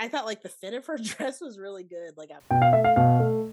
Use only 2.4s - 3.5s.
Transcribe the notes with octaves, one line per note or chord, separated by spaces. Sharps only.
B2 G5
F5
A3 E5
F5
B2 F5
A3